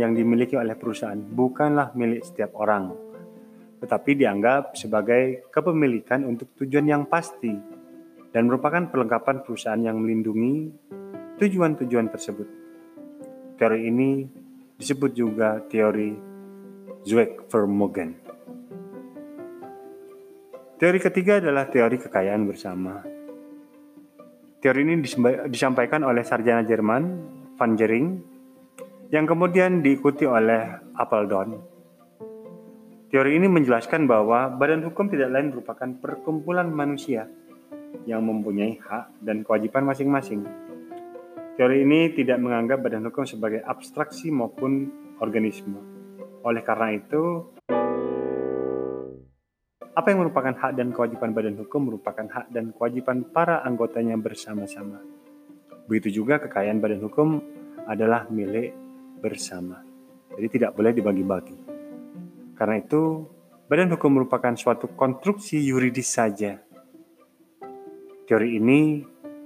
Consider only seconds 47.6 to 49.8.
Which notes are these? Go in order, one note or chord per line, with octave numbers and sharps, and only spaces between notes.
C2 B3 D5 G#5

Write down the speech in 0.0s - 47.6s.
yang dimiliki oleh perusahaan bukanlah milik setiap orang, tetapi dianggap sebagai kepemilikan untuk tujuan yang pasti dan merupakan perlengkapan perusahaan yang melindungi tujuan-tujuan tersebut. Teori ini disebut juga teori Zweig Vermogen. Teori ketiga adalah teori kekayaan bersama. Teori ini disampaikan oleh sarjana Jerman Van Jering yang kemudian diikuti oleh Apeldoorn. Teori ini menjelaskan bahwa badan hukum tidak lain merupakan perkumpulan manusia yang mempunyai hak dan kewajiban masing-masing. Teori ini tidak menganggap badan hukum sebagai abstraksi maupun organisme oleh karena itu,